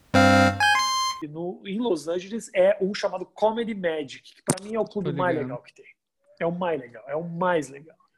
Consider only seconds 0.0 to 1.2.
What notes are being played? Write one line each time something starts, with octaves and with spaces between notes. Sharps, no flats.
G2 C4 F5
G#5 G6
C6 C7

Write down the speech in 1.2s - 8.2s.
no, em Los Angeles, é um chamado Comedy Magic, que para mim é o clube mais legal que tem. É o mais legal, é o mais legal.